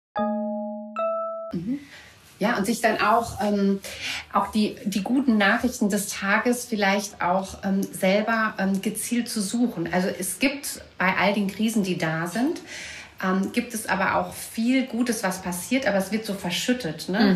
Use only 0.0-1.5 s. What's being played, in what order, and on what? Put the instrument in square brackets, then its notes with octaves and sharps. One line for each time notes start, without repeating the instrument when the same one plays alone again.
[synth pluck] A3 D#5 G#5
E5 E6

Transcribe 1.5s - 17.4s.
Mhm. Ja, und sich dann auch, ähm, auch die, die guten Nachrichten des Tages vielleicht auch ähm, selber ähm, gezielt zu suchen. Also es gibt bei all den Krisen, die da sind, ähm, gibt es aber auch viel Gutes, was passiert, aber es wird so verschüttet, ne? Mhm.